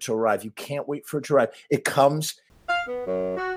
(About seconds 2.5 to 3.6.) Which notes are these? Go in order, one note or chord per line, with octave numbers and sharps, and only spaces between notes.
F5
B3
F#2
F#4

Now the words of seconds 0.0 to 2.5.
to arrive you can't wait for it to arrive it comes